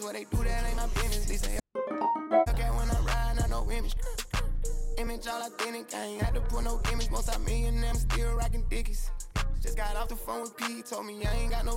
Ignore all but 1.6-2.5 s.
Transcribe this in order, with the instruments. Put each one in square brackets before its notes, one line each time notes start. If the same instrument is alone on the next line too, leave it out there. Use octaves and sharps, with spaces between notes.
[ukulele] C5
D#4 D5
A#5
D#4
E4 C#5 E5 F#5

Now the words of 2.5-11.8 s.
okay, when I ride, not no image. Image all authentic. I ain't had to put no gimmicks. Most I'm millionaire, I'm still rocking dickies. Just got off the phone with P. Told me I ain't got no